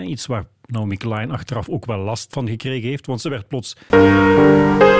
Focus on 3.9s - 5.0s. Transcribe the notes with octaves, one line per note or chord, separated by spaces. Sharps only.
G2 A#4
D3 G3
G#4 C5